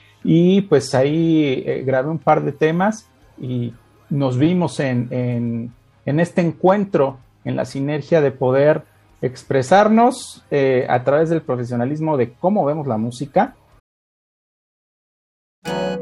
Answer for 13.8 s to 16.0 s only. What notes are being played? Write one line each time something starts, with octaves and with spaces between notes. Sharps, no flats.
D2 E3 F#3 B3 C#4 G#5 F#6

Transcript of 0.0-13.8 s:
y pues ahí grabé un par de temas y nos vimos en, en, este encuentro, en la sinergia de poder expresarnos eh, a través del profesionalismo de cómo vemos la música,